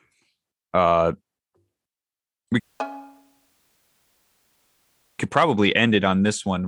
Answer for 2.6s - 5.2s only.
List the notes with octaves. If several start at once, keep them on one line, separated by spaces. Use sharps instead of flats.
C#4 E5 G#5